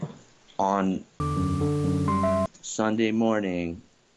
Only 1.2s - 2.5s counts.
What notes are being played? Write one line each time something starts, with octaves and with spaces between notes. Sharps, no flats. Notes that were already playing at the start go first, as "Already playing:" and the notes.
Already playing: E2 D3 D6
F#2
D3
F#2
G3 C6
E5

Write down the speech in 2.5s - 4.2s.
Sunday morning